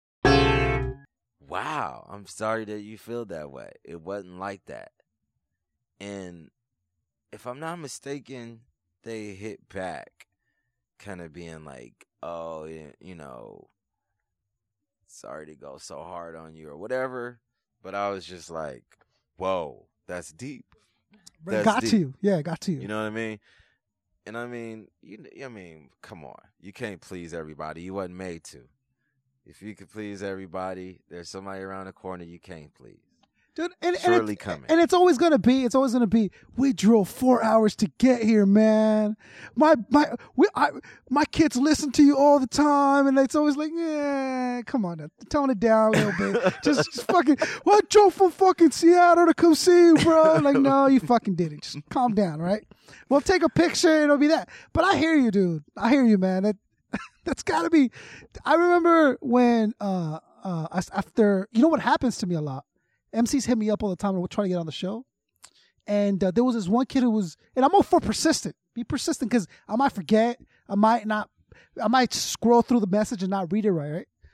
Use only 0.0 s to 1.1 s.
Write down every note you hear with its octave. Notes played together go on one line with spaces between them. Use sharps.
B1 C#3 F3 A3 G4 F#5 G#6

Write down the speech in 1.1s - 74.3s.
wow, I'm sorry that you feel that way. It wasn't like that. And if I'm not mistaken, they hit back, kind of being like, oh, you know, sorry to go so hard on you or whatever. But I was just like, whoa, that's deep. That's got deep. to you. Yeah, got to you. You know what I mean? And I mean, you. I mean, come on. You can't please everybody. You wasn't made to. If you could please everybody, there's somebody around the corner you can't please. Dude, and, and Surely it's, coming. And it's always gonna be. It's always gonna be. We drove four hours to get here, man. My my we I, my kids listen to you all the time, and it's always like, yeah, come on, now, tone it down a little bit. just, just fucking. Well, I drove from fucking Seattle to come see you, bro. Like, no, you fucking did it. Just calm down, right? We'll take a picture, and it'll be that. But I hear you, dude. I hear you, man. That that's gotta be. I remember when uh uh after you know what happens to me a lot. MCs hit me up all the time and would try to get on the show. And uh, there was this one kid who was, and I'm all for persistent. Be persistent because I might forget, I might not, I might scroll through the message and not read it right, right?